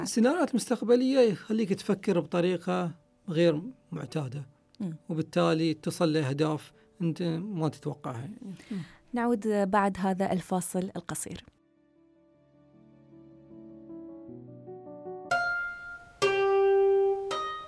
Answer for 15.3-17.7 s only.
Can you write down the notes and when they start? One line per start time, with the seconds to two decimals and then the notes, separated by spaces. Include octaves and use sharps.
15.31 F5
16.22 G4
17.31 D#5